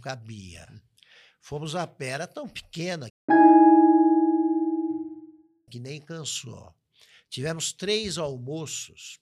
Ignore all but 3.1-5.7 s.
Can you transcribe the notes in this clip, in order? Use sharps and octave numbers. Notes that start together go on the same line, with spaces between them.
D#4 E4 G#5 G#6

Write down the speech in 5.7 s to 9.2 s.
que nem cansou. Tivemos três almoços,